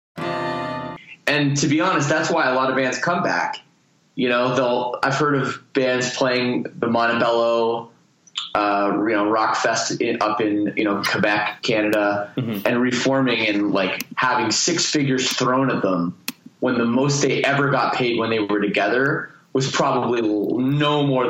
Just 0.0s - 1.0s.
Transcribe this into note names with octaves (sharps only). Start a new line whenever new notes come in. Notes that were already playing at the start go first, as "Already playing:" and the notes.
E2 C3 D4 F4 D#5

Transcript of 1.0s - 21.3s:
And to be honest, that's why a lot of bands come back. You know, they'll. I've heard of bands playing the Montebello, you know, rock fest in, up in you know Quebec, Canada, mm-hmm. and reforming and like having six figures thrown at them when the most they ever got paid when they were together was probably no more